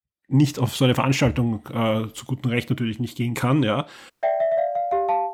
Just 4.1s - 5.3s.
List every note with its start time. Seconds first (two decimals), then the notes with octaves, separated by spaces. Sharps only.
4.23 D5 E5 G5
4.40 E5
4.52 E5
4.57 D5 F5
4.75 F5
4.91 G4 F5
5.09 F5 A5